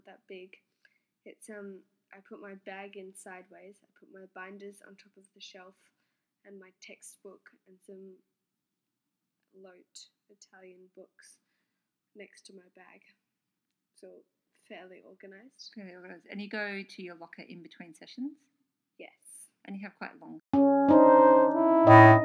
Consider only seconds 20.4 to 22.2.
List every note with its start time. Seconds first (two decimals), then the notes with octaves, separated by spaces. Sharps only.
20.53 C#4
20.89 D4 D#4 C5
21.55 E4
21.87 A2 D#5